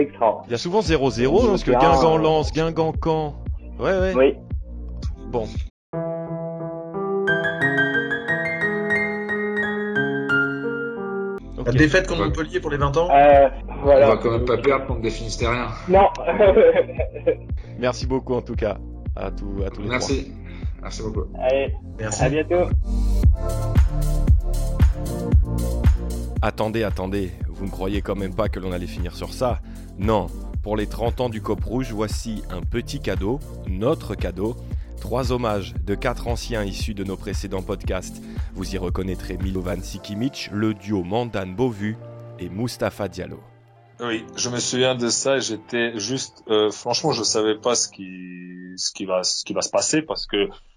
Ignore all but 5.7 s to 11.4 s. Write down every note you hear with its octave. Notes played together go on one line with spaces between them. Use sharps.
E3
E3
E3
G3
E3 G6
G#6
C#3 A#6
G6
A#3 G6
G#6
E3 A#6
C7
G#3 A#6
A#6
G#3 C7
G#3 A#6
A#6
G#3 G#6
C#3 G6
C#3 F6
A#3
G3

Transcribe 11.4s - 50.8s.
la défaite contre Montpellier pour les 20 ans euh, voilà. On va quand même pas perdre contre des Finistériens. Non. Merci beaucoup en tout cas à, tous à tous les Merci. Merci beaucoup. Allez, Merci. à bientôt. Attendez, attendez, vous ne croyez quand même pas que l'on allait finir sur ça Non, pour les 30 ans du COP Rouge, voici un petit cadeau, notre cadeau, Trois hommages de quatre anciens issus de nos précédents podcasts. Vous y reconnaîtrez Milovan Sikimic, le duo Mandan Bovu et Mustapha Diallo. Oui, je me souviens de ça. J'étais juste, euh, franchement, je savais pas ce qui, ce qui va, ce qui va se passer parce que